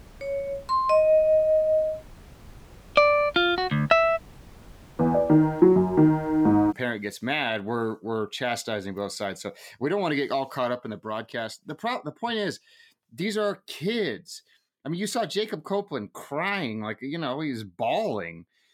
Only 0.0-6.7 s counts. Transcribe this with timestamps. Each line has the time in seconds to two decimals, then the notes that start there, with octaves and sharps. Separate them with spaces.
0.21 C#5
0.69 C6
0.89 D#5
2.97 D5
3.36 F4
3.58 F#4
3.71 D2
3.91 E5
4.99 E2
5.14 D5
5.30 D#3
5.62 F#3
5.76 F#2
5.97 D#3
6.45 G#2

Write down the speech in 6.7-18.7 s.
parent gets mad we're we're chastising both sides. So we don't want to get all caught up in the broadcast. The pro- the point is these are kids. I mean you saw jacob copeland crying like you know he's bawling